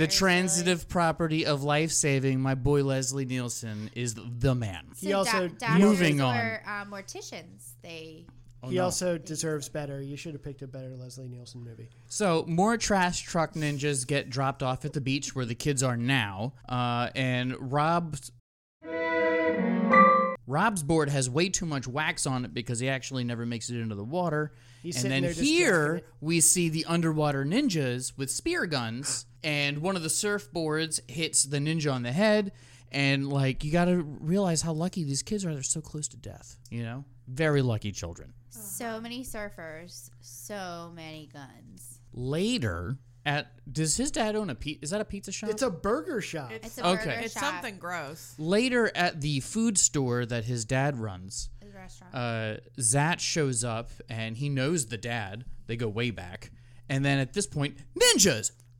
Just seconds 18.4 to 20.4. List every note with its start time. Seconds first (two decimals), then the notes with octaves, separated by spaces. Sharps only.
18.84 E4 B4
19.52 F#3 G#3 A#3
19.90 C5 D6 B6